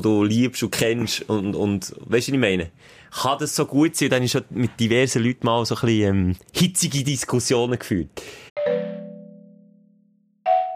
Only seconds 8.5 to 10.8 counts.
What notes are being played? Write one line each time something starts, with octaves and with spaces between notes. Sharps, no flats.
D5
D3 F3 G#3 B3 B4 C#5
E5 F#5